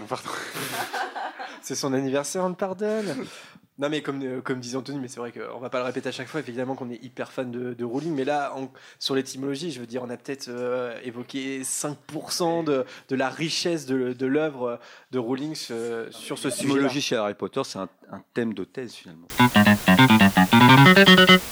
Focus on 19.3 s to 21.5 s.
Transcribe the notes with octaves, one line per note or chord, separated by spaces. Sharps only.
B2
G#2
G#2
F#2
C3
A2
G2
F#2
A#2
B2
C3
C#3
F#3
G3
F#3
F#3
F#3